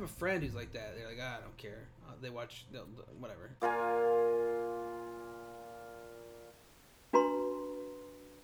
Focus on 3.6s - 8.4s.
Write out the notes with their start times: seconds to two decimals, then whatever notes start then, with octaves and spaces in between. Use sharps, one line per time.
3.62 A#2 F4 A#4 G#5
7.13 D4 F#4 B4 A#5 C6